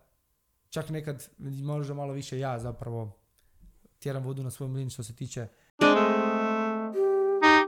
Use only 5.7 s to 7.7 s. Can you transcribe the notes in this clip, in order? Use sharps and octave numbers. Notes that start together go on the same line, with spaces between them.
G#3 C4 D4 D#5
A3
G4
D#4 G4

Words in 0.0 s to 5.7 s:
čak nekad možda malo više ja zapravo tjeram vodu na svoj mlin što se tiče